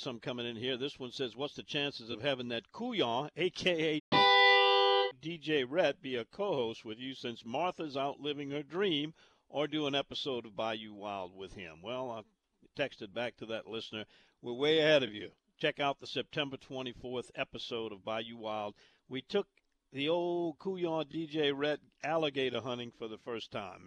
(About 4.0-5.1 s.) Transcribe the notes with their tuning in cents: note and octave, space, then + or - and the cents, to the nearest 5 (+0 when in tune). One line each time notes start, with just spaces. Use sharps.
G4 +20 B4 +10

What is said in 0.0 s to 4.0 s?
some coming in here. This one says, What's the chances of having that Couillon, a.k.a.